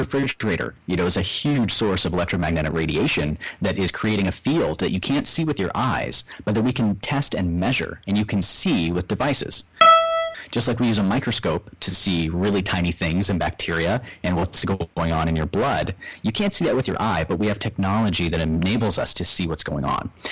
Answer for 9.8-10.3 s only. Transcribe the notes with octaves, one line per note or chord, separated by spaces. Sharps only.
E5